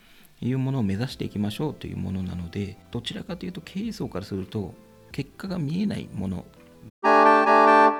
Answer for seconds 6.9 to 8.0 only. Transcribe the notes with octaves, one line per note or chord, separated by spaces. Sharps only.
A3 D4 G4 G#5 A#5
G5 A5
A3 D4 G4 G#5 A#5
G5 A5